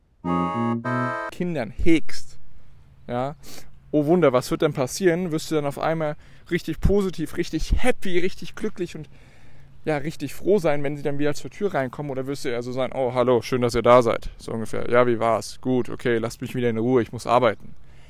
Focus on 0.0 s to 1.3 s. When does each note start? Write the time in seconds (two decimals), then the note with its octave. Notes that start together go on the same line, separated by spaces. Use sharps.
0.24 F2 D#4 G#4 C#5
0.55 A#2
0.84 B2 E4 A4 C5 D#5